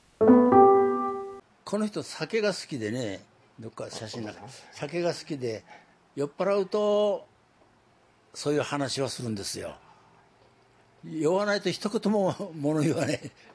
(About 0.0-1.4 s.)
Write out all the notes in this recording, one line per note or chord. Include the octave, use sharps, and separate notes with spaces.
A3
B3
G4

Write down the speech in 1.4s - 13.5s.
この人酒が好きでね。どっか写真の中酒が好きで酔っ払うとそういう話はするんですよ。酔わないと一言も物言わない